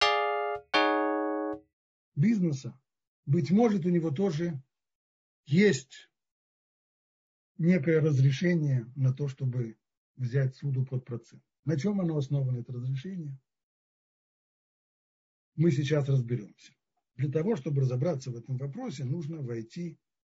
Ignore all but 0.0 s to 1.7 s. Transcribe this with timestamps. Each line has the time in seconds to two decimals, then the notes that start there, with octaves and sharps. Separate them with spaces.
0.01 G#4 D5 F5 F6
0.74 D#4 G#4 C#5 F#5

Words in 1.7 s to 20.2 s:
бизнеса, быть может, у него тоже есть некое разрешение на то, чтобы взять суду под процент. На чем оно основано, это разрешение? Мы сейчас разберемся. Для того, чтобы разобраться в этом вопросе, нужно войти